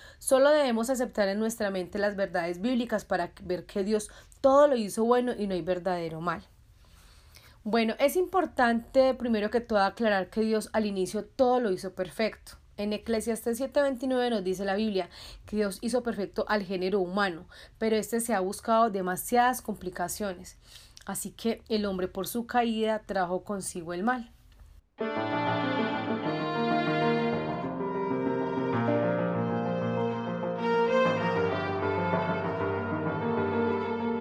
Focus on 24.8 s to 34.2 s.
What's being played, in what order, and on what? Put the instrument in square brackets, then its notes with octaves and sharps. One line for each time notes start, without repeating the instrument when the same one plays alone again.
[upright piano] A3 [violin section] D4
[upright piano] A2
A#1
A#1
C4
A3
A2
A3
[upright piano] D#3 [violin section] F4
[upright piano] D#3
A#3
D#3
D#3
A#3
A#3
D#2
F1
C3
[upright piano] G3 [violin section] A#4
[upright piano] G3
C3
C3
F1
C3
A#2
D4
F3
F3
[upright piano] A#2 [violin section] C5
[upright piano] A#2
F3
A#2
A#3
A#3
F3
F3
[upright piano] A#3 [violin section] A#4
[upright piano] A#3
[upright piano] A#3 [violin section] C5
[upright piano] A1
[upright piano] F3 [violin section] A#4
[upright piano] G2
[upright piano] G1 [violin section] G4
[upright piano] G2
[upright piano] G2 [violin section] A4
[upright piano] F3
G1
G1
[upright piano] A1 [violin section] A#4
[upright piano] G2
A#3
D#3
[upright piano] A1 [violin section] A4
[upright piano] A#3
G2
A#3
G3
A#3
A#3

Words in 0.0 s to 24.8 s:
Solo debemos aceptar en nuestra mente las verdades bíblicas para ver que Dios todo lo hizo bueno y no hay verdadero mal. Bueno, es importante primero que todo aclarar que Dios al inicio todo lo hizo perfecto. En Eclesiastes 7:29 nos dice la Biblia que Dios hizo perfecto al género humano, pero este se ha buscado demasiadas complicaciones. Así que el hombre por su caída trajo consigo el mal.